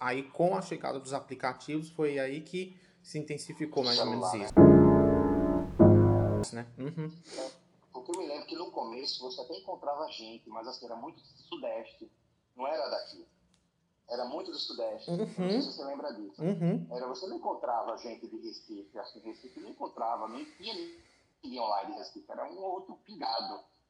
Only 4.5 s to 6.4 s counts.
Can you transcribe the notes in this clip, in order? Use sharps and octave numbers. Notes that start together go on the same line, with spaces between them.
F#2 D3 F3 G#3
G#1 G#2 F3